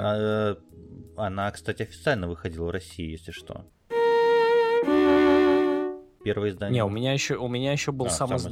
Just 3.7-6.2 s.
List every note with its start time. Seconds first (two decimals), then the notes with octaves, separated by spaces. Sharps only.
3.94 A#4
4.86 D4 F#4